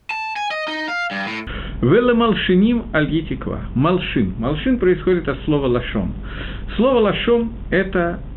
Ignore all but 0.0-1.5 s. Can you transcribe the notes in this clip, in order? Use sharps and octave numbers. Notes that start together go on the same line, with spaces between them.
A5
G#5
D#5
D#4
F5
G2
A2